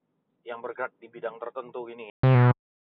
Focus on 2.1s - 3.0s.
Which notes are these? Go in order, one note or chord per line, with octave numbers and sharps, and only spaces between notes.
C3
B2